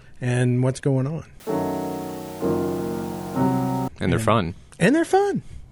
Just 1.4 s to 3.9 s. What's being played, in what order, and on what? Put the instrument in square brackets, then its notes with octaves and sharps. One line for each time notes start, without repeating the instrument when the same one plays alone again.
[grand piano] F#2 D#3 F#3 A3
F#1 F#2 D#3 A#3 F4
C2 C3 F#3 C4